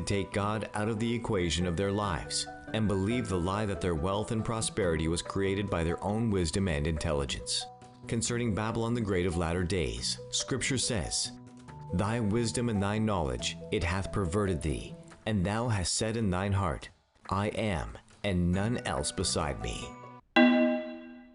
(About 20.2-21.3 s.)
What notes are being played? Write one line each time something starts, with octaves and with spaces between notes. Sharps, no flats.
B3 E4 D#5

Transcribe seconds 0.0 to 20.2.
take God out of the equation of their lives and believe the lie that their wealth and prosperity was created by their own wisdom and intelligence. Concerning Babylon the Great of latter days, Scripture says, Thy wisdom and thy knowledge it hath perverted thee, and thou hast said in thine heart, I am, and none else beside me.